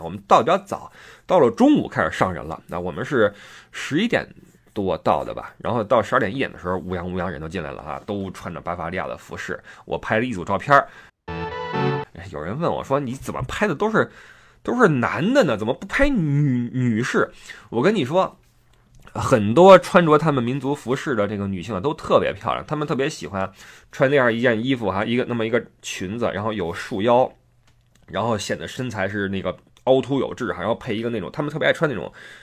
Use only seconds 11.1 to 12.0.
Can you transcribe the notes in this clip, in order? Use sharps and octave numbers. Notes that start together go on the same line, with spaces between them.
E2 A4
B4
C#3 F#3 A3 A4